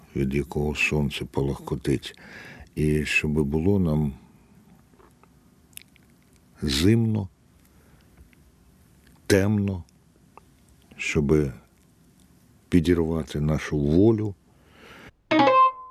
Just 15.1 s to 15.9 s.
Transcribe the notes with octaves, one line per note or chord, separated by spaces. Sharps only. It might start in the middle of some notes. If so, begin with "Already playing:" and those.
D#4
C#4
C5